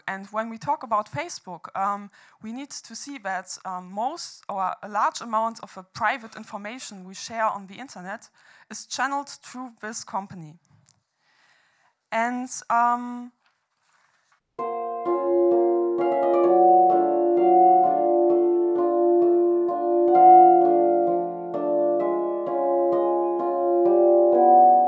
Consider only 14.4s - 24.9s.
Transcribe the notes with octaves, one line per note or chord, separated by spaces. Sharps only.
A#3 C5
C#4 F4
A#3
C#4 F4 F5
E5
D#5
D5
F#3 C#5
A3 D4 F4
F#3 F5
A3 D4 F4
A3
D4 F4
A3
D4 F4
F#5
F3 F5
A3 D4
F3
A3 D4
G#3 E5
C#4 F4
G#3 D#5
C#4 F4
G3
B3 E4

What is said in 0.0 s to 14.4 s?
And when we talk about Facebook, um, we need to see that um, most or a large amount of private information we share on the internet is channeled through this company. And um,